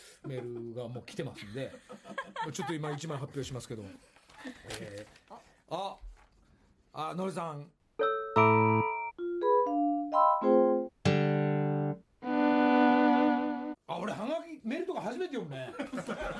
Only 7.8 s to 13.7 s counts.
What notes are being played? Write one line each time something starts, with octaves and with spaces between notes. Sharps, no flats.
A4 C#5 E6
A2 A4 E5 A#5 B5 D6 E6 D7
F4
G#4 B4 B5
D4 F5
D#5 F5 G5 B5 C6 E6
A3 C4 F4 G#4 C5 G5
D3 G3
B3 D4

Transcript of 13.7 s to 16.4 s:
あ俺はがきメールとか初めて読むね。